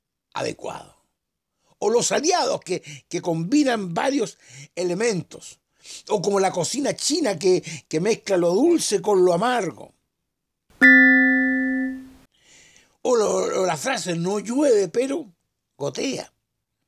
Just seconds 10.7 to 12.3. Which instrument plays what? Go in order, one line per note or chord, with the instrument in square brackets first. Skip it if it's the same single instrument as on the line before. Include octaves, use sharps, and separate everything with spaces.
[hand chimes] C4 A6 B6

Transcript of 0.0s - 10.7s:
adecuado. O los aliados que, que combinan varios elementos. O como la cocina china que, que mezcla lo dulce con lo amargo.